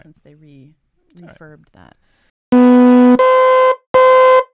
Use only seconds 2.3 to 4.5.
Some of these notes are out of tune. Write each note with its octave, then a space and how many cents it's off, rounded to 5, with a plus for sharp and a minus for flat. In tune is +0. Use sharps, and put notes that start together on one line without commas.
B3 +10
C5 -30
C5 -30